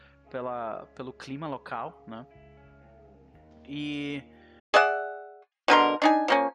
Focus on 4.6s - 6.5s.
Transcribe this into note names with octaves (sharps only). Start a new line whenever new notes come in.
G#4 D5 E5 F#5
B2 D3 A#4 C6
D4 D#4 G#5
F3 A#3 C#4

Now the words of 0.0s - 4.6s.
pela, pelo clima local, né? E